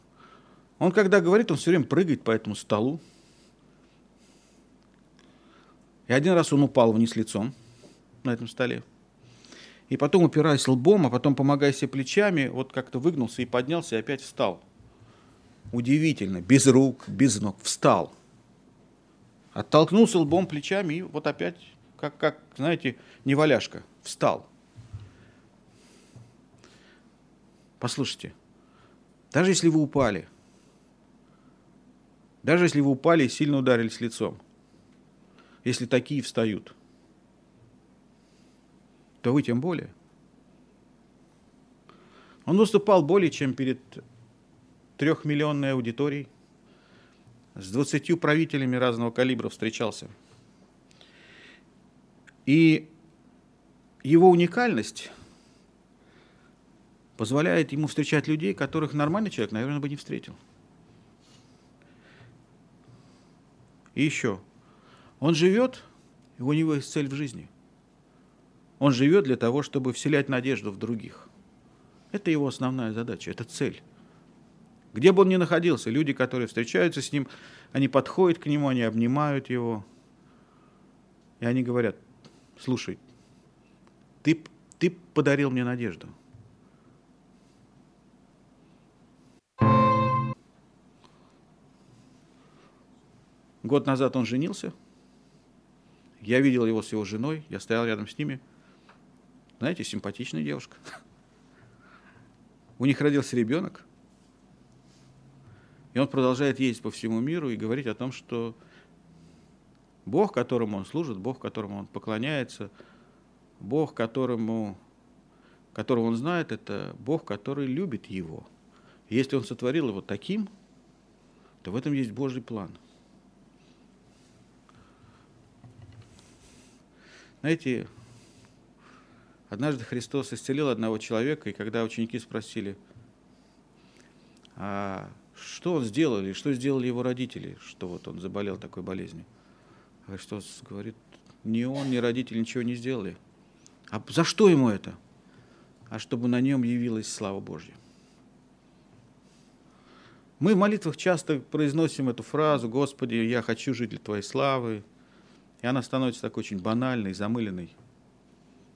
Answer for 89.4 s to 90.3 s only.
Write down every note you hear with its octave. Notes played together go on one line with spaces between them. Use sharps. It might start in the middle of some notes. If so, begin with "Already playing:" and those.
A2 C3 C5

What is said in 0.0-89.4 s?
Он, когда говорит, он все время прыгает по этому столу. И один раз он упал вниз лицом на этом столе. И потом, упираясь лбом, а потом, помогая себе плечами, вот как-то выгнулся и поднялся, и опять встал. Удивительно, без рук, без ног, встал. Оттолкнулся лбом, плечами, и вот опять, как, как знаете, неваляшка, встал. Послушайте, даже если вы упали, даже если вы упали и сильно ударились лицом, если такие встают, то вы тем более. Он выступал более чем перед трехмиллионной аудиторией, с двадцатью правителями разного калибра встречался. И его уникальность позволяет ему встречать людей, которых нормальный человек, наверное, бы не встретил. И еще. Он живет, и у него есть цель в жизни. Он живет для того, чтобы вселять надежду в других. Это его основная задача, это цель. Где бы он ни находился, люди, которые встречаются с ним, они подходят к нему, они обнимают его, и они говорят, слушай, ты, ты подарил мне надежду–